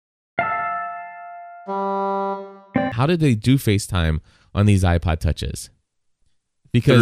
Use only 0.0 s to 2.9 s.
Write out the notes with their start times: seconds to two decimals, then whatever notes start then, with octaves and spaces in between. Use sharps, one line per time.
0.39 F5 A5 E6
1.67 G3
2.76 C4 D5 G5